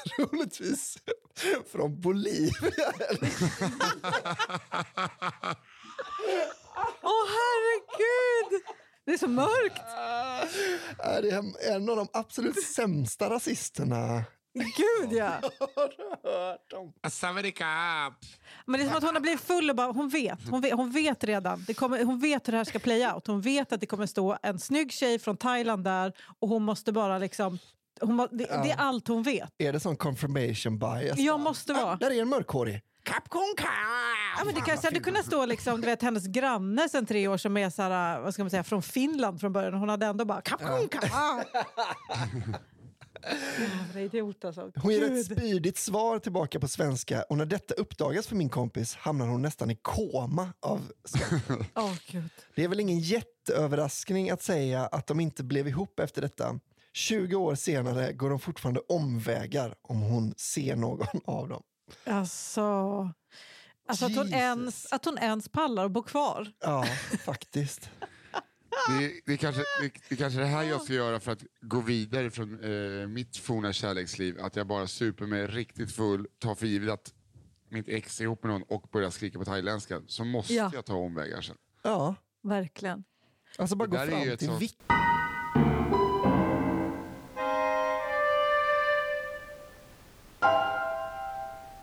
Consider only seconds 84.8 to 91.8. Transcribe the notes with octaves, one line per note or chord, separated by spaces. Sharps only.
A#5 D#6 F#6 A#6 B6
D2 A#2
G4 B5
F#1 C2 C5
C#4 C5 D#5 G#5 A#5 C6
C5 D5
E5 G5 C6 F6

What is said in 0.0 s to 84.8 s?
troligtvis från Bolivia. Åh herregud! Det är så mörkt! Är det är en av de absolut sämsta rasisterna Gud ja! hört om. Savarikap! Men det är som att hon har blivit full och bara, hon vet, hon vet, hon vet redan. Det kommer, hon vet hur det här ska play out. Hon vet att det kommer stå en snygg tjej från Thailand där och hon måste bara liksom... Hon, det, det är allt hon vet. Är det sån confirmation bias? Jag måste vara. Ah, där är en mörkhårig. Kapkon Ja, men det kanske hade kunnat stå liksom, du vet, hennes granne sen tre år som är så här, vad ska man säga, från Finland från början. Hon hade ändå bara... Kapkon. Jävla idiot alltså. Hon ger ett spydigt svar tillbaka på svenska och när detta uppdagas för min kompis hamnar hon nästan i koma av skratt. Åh, Gud. Det är väl ingen jätteöverraskning att säga att de inte blev ihop efter detta. 20 år senare går de fortfarande omvägar om hon ser någon av dem. Alltså, alltså att, hon ens, att hon ens pallar att bo kvar. Ja, faktiskt. Det, det, kanske, det, det kanske det här jag ska göra för att gå vidare från eh, mitt forna kärleksliv. Att jag bara super mig riktigt full, tar för givet att mitt ex är ihop med någon och börjar skrika på thailändska. Så måste Ja. jag ta omvägar sen. Ja, Verkligen. alltså bara gå fram ett till sånt-